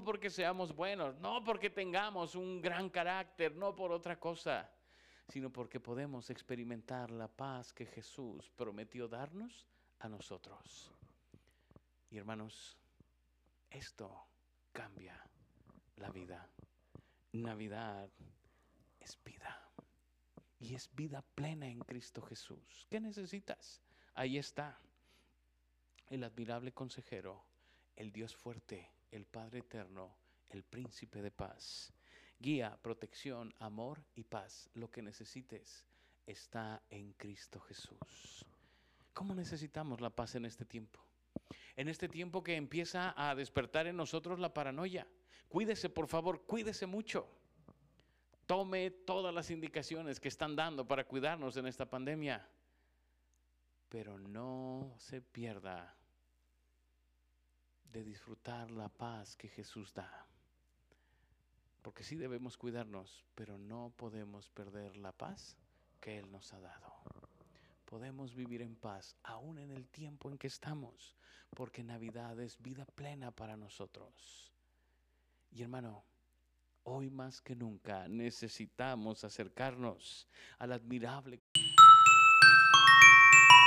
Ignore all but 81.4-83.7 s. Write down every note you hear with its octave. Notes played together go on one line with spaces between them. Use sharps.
F#7
E6
E7
G6
C#6
A#6
D7
E7
B5